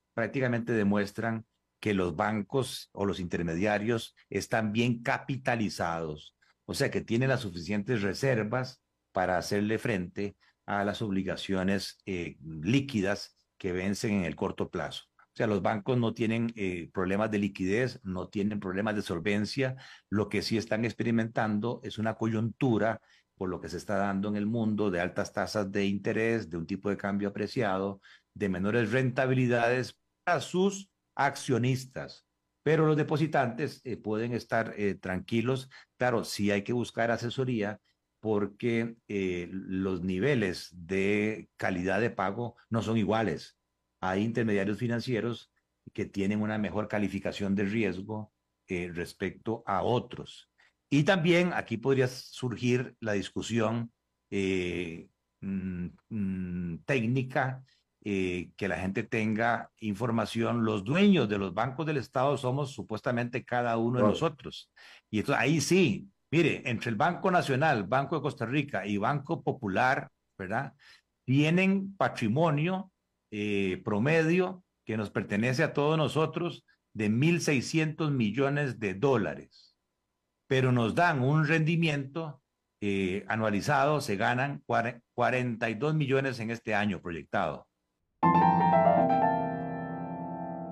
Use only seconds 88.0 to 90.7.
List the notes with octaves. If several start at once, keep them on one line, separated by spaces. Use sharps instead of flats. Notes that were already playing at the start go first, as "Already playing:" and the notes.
G1 F2 E3 A5 C6
A5
G5 A#5
G5 A#5
E5 G5
D5 F5
E2 C3 E3 A#3 E5 G5
E5 G5
F5 A5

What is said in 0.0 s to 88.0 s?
prácticamente demuestran que los bancos o los intermediarios están bien capitalizados, o sea que tienen las suficientes reservas para hacerle frente a las obligaciones eh, líquidas que vencen en el corto plazo. O sea, los bancos no tienen eh, problemas de liquidez, no tienen problemas de solvencia. Lo que sí están experimentando es una coyuntura por lo que se está dando en el mundo de altas tasas de interés, de un tipo de cambio apreciado, de menores rentabilidades a sus accionistas. Pero los depositantes eh, pueden estar eh, tranquilos. Claro, sí hay que buscar asesoría porque eh, los niveles de calidad de pago no son iguales. Hay intermediarios financieros que tienen una mejor calificación de riesgo respecto a otros. Y también aquí podría surgir la discusión mm, mm, técnica eh, que la gente tenga información. Los dueños de los bancos del Estado somos supuestamente cada uno de nosotros. Y ahí sí, mire, entre el Banco Nacional, Banco de Costa Rica y Banco Popular, ¿verdad? Tienen patrimonio eh, promedio que nos pertenece a todos nosotros de 1.600 millones de dólares, pero nos dan un rendimiento eh, anualizado, se ganan 42 millones en este año proyectado.